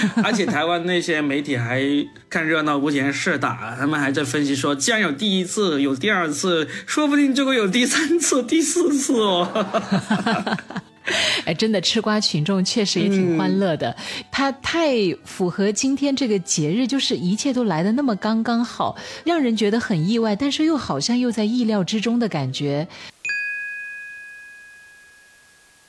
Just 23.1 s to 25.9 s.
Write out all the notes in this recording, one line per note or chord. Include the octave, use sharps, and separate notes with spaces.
G#6 D#7